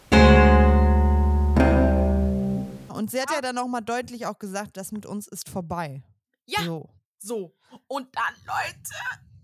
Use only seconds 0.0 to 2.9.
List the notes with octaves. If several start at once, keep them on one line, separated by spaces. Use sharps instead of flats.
D2 F#3 G#3 C5
C2 C3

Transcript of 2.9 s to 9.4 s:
Und sie hat ja dann nochmal deutlich auch gesagt, das mit uns ist vorbei. Ja. So. so. Und dann, Leute.